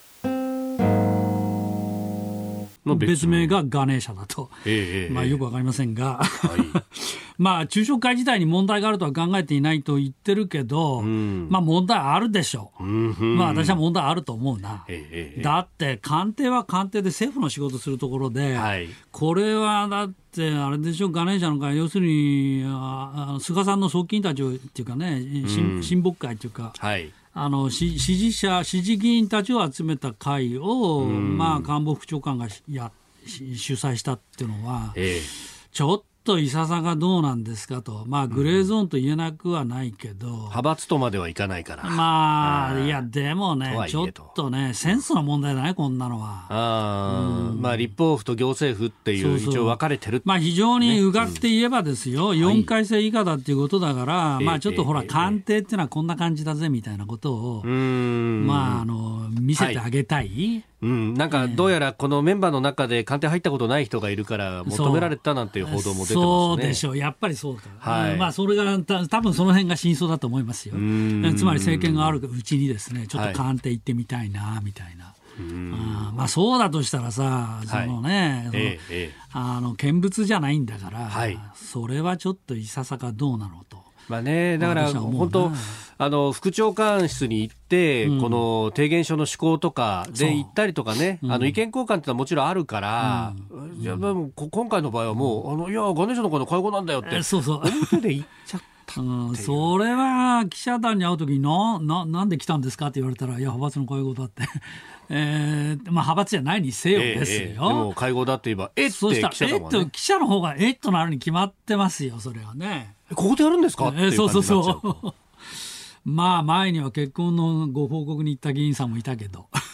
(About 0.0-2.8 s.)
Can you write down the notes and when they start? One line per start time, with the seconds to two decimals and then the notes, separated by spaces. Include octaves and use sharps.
0.24 C4
0.79 G#2 F#3 A#3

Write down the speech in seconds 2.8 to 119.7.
別名。がガネーシャだと、えー、まあ、よくわかりませんが、はい、まあ、昼食会自体に問題があるとは考えていないと言ってるけど、ん。まあ、問題あるでしょう。うん。まあ、私は問題あると思うな。だって、官邸は官邸で政府の仕事するところで、はい。これはだって、あれでしょ、ガネーシャの会、要するに、ああ菅さんの側近たちをっていうかね、親親睦会っていうか、はい。あのし支持者、支持議員たちを集めた会を、まあ、官房副長官がしやし主催したっていうのは、え。ちょっといささがどうなんですかと、まあ、グレーゾーンと言えなくはないけど、派閥とまではいかないから。まあ、うんいや、でもねとはいえ、ちょっとね、センスの問題だね、こんなのは。あーまあ、立法府と行政府っていう、そうそう。一応分かれてる。まあ、非常にうがって言えばですよ、4回生以下だっていうことだから、ええまあ、ちょっとほら、ええ官邸っていうのはこんな感じだぜみたいなことをう、ーん。まあ、あの、見せてあげたい。うん、なんかどうやらこのメンバーの中で官邸入ったことない人がいるから求められたなんていう報道も出てますね。そうでしょう、やっぱりそうか、はい。うんまあ、それがた多分その辺が真相だと思いますよ、ん。つまり政権があるうちにですねちょっはい。と官邸行ってみたいなみたいな、あーまあ、そうだとしたらさ、そのね、そのええええ。あの見物じゃないんだから、はい。それはちょっといささかどうなのと。まあね、だから本当、あの副長官室に行って、この提言書の施行とかで行ったりとかね、あの意見交換ってのはもちろんあるから、いやでもこ今回の場合はもう、あのいや、ガネーションの会の会合なんだよって。え、そうそう。表で言っちゃった。う。ん、それは記者団に会うときになな、なんで来たんですかって言われたら、いや、派閥の会合だって、えーまあ、派閥じゃないにせよええですよ。ええでも会合だって言えば、えってそうしたら、記者えっと、記者の方がえっとなるに決まってますよ、それはね。ここでやるんですか？ってそう。そうそう。まあ、前には結婚のご報告に行った議員さんもいたけど。